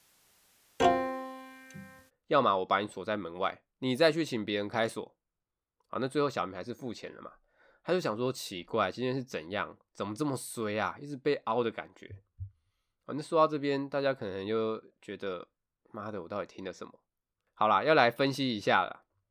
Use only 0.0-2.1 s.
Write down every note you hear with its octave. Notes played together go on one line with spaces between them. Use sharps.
C4 F4 F#4 A#4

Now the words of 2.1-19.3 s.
要么我把你锁在门外，你再去请别人开锁。好，那最后小明还是付钱了嘛，他就想说奇怪，今天是怎样，怎么这么衰啊，一直被凹的感觉。好，那说到这边，大家可能又觉得，妈的，我到底听了什么？好啦，要来分析一下啦。